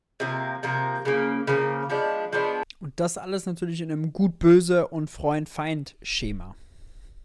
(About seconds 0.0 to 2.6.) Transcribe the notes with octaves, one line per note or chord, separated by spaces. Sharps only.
C3 F3 A#3
C3 F3 A#3
C#3 F3 A#3
C#3 F3 A#3
F3 G#3 B3 D4
F3 G#3 B3 D4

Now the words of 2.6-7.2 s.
Und das alles natürlich in einem gut-böse und Freund-Feind-Schema